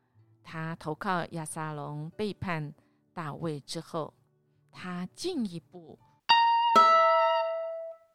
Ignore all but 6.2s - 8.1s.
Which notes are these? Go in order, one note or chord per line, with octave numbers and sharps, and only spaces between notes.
A#5
E5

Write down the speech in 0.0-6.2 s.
他投靠亚撒龙，背叛大卫之后，他进一步